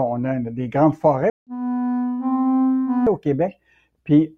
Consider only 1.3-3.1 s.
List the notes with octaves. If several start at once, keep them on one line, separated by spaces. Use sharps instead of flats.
B3
C4
B3